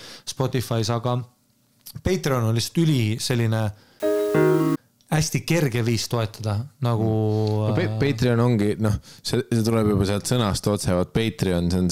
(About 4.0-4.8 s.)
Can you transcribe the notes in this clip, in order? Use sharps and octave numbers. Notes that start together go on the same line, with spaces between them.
D#4 G#4
G#4
D#3 F#4
E4
C#4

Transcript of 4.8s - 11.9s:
hästi kerge viis toetada, nagu no,. Äh, Patreon ongi, noh, see, see tuleb juba sealt sõnast otse, vaat Patreon, see on